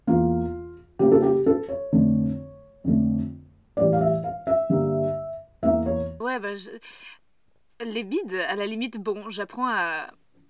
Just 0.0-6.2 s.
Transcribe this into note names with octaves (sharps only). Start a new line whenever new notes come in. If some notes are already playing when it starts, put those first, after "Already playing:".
E2 E3 A#3 F4
C#3 G3 A#3 G4
A4
G4
A4
C#5
F2 D3 A3
F2 D3 A3
A2 E3 G3 D5
F5
E5
F5
E5
G2 D3 G3 A#3
E2 E3 A#3 E5
C#5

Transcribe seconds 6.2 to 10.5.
Ouais, bah, je- les bides, à la limite, bon, j'apprends à...